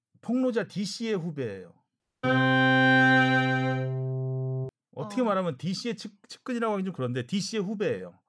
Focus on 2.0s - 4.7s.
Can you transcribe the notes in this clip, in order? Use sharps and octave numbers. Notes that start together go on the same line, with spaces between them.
C3 C4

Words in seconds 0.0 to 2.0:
폭로자 D 씨의 후배예요.